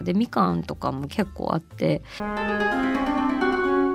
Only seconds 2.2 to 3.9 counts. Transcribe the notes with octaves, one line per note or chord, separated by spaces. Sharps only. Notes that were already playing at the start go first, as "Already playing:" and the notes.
Already playing: G#3
A4
G#4
G#4
C4 F4
E4
C#4
D4
D4
E4
F#4
F#4
C#4